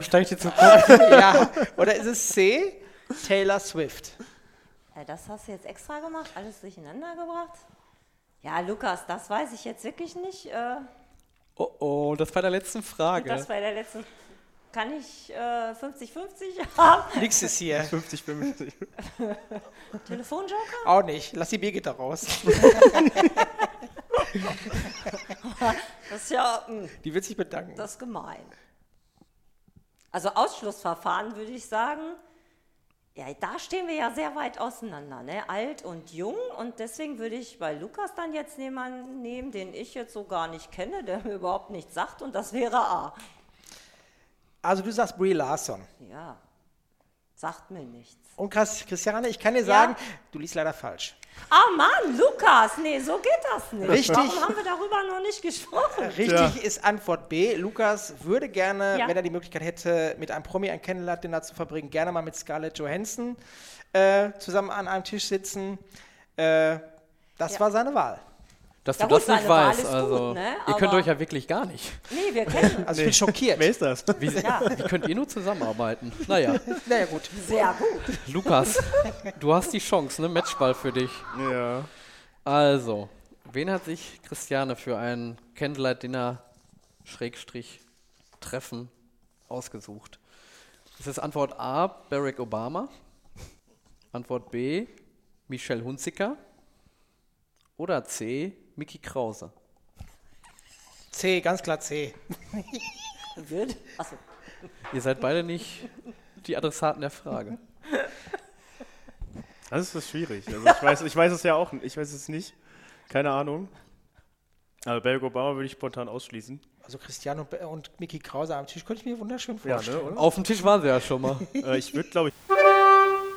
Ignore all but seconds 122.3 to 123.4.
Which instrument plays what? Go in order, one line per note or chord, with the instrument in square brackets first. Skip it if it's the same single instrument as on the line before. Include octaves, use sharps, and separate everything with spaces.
[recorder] G4
D5
G4